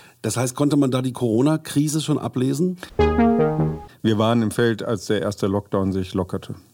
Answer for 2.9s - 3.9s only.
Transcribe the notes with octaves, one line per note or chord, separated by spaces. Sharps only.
D#2 G#4
A#3
D#3
D#2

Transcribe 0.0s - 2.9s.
Das heißt, konnte man da die Corona-Krise schon ablesen?